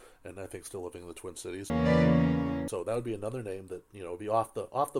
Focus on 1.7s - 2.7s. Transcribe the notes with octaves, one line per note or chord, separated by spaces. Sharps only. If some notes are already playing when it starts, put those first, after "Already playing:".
Already playing: E2 C#3 E3 A#3 C#4
B4 D5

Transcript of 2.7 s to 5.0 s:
So that would be another name that you know would be off the off the